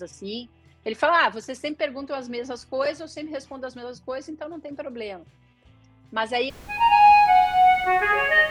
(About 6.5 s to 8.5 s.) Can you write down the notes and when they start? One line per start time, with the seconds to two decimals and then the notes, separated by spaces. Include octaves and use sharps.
6.67 G#5
6.79 A#5
6.90 G#5
7.26 F#5
7.85 F#4
7.99 G#4
8.14 C#5
8.29 D#5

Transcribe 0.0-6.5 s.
assim, ele fala, ah, vocês sempre perguntam as mesmas coisas, eu sempre respondo as mesmas coisas, então não tem problema. Mas aí